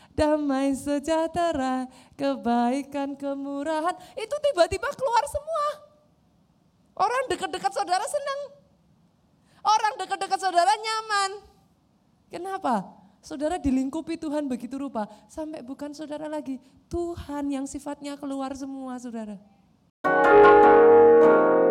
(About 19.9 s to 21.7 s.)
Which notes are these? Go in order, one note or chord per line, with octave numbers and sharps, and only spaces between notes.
D#3 F#3 C#4 F#4
F4 G#4
F4
D#3 A#3 C#4 F#4
C3 F3 A#3 D#4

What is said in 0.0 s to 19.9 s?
damai sejahtera, kebaikan, kemurahan. Itu tiba-tiba keluar semua. Orang dekat-dekat saudara senang. Orang dekat-dekat saudara nyaman. Kenapa? Saudara dilingkupi Tuhan begitu rupa. Sampai bukan saudara lagi. Tuhan yang sifatnya keluar semua saudara.